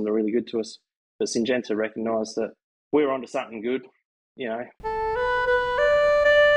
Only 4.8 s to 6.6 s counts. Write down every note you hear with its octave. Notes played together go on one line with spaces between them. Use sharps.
A4
B4
B4
D5
D5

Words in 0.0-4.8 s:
really good to us. But Syngenta recognised that we were onto something good. You know,